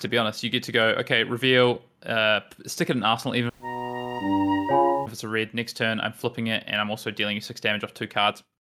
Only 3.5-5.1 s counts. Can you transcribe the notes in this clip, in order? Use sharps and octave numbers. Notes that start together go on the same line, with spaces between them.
B2 A#5
G2 G3
C#3 F4 C#5 G#5 B5